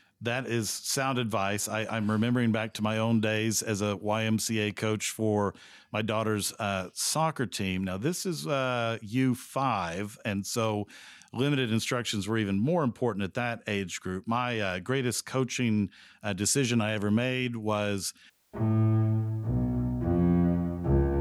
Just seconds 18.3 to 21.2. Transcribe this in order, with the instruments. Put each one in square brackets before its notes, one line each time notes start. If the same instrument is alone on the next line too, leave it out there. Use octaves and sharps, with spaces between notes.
[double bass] A2
B1
F2
C#2